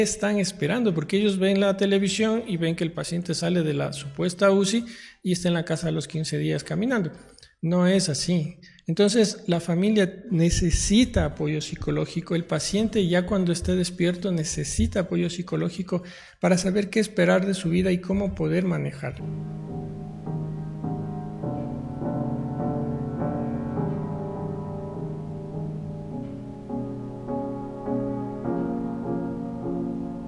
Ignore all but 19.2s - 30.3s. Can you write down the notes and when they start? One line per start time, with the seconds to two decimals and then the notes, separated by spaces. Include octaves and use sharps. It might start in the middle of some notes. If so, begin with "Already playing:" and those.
Already playing: G#2 D#3 G3
19.68 G#2 D#3 G3
20.25 G#2 D#3 G3
20.83 G#2 D#3 G3
21.43 F1 D#2 D3
22.01 F1 D#2 D3
22.60 F1 D#2 D3
23.18 F1 D#2 D3
23.76 G2 D#3 G#3
24.35 G2 D#3 G#3
24.94 G2 D#3 G#3
25.52 G2 D#3 G#3
26.10 B2 G#3 C#4
26.69 B2 G#3 C#4
27.27 B2 G#3 C#4
27.86 B2 G#3 C#4
28.44 D#2 C#3 F3 A#3
29.03 D#2 C#3 F3 A#3
29.62 D#2 C#3 F3 A#3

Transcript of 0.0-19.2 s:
están esperando, porque ellos ven la televisión y ven que el paciente sale de la supuesta UCI y está en la casa a los 15 días caminando. No es así. Entonces, la familia necesita apoyo psicológico. El paciente ya cuando esté despierto necesita apoyo psicológico para saber qué esperar de su vida y cómo poder manejar